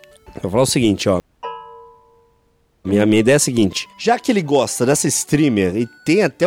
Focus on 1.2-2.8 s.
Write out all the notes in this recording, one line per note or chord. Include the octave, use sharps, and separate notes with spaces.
A#4 D5 A5 B5 C6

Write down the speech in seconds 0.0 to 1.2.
Eu vou falar o seguinte, ó.